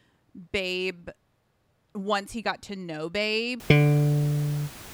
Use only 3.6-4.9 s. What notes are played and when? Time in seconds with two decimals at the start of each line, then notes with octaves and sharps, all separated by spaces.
3.70 D3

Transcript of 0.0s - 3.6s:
Babe once he got to know Babe.